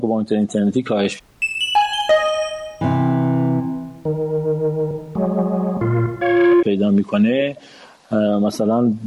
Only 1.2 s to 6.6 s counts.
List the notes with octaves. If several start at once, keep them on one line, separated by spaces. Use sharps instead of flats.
E7
F#7
G#5
G7
D#5
C3 E3
D#3
F#3 G#3
A#2 F4
F4 C#5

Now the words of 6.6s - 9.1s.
پیدا می‌کنه مثلا